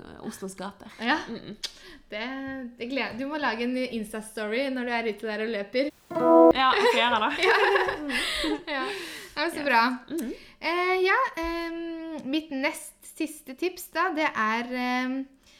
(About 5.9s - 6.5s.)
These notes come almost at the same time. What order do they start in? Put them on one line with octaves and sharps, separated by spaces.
F4 E4 B3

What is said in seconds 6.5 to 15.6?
Ja, jeg skal gjøre det. ja. ja, var så bra. Eh, ja, eh, mitt nest siste tips, da, det er eh,